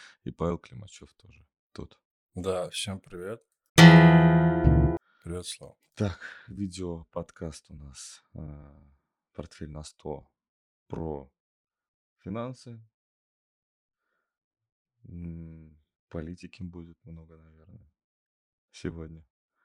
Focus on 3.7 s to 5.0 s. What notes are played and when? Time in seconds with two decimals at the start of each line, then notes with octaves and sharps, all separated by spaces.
3.78 E2 E3 F3
4.64 C#2 A#2 D#3